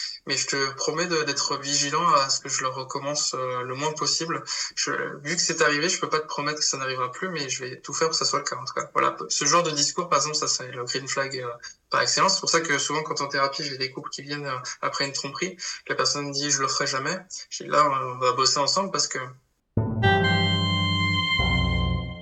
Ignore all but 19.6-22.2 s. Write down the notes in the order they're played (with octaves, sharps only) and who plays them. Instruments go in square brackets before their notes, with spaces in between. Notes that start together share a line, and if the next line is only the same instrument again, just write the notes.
[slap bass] A2
[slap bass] G2 E3 F3 [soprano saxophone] G4
[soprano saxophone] C6
[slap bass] B1 F2